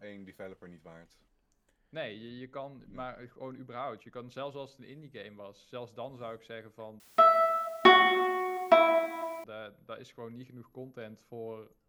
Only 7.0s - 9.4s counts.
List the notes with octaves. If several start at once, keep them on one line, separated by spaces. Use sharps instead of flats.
E5
F#4
E4